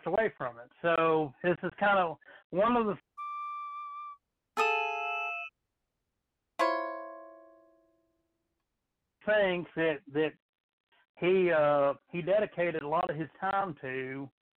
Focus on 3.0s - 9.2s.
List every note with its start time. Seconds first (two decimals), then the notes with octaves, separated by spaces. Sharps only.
3.18 D6
4.57 G#4 A4 F5 D#6 E6 D#7 E7
6.59 E4 F4 C5 C#5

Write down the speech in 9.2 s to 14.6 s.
things that that he uh, he dedicated a lot of his time to.